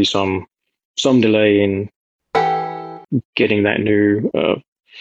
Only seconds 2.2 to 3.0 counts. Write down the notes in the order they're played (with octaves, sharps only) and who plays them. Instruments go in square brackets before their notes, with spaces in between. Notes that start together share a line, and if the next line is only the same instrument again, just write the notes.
[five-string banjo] E3 G4 A4 F#5